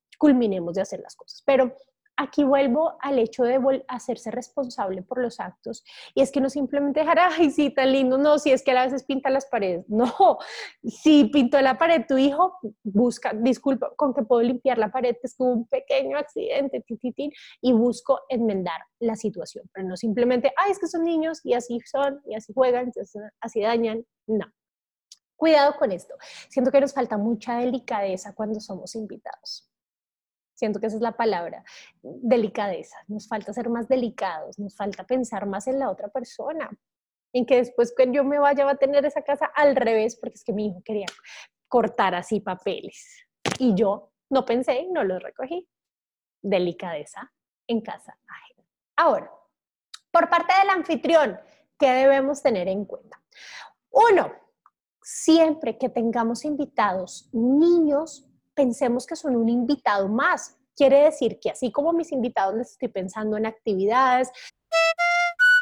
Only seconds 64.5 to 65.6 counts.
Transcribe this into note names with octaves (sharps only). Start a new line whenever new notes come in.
E5
F5
F#6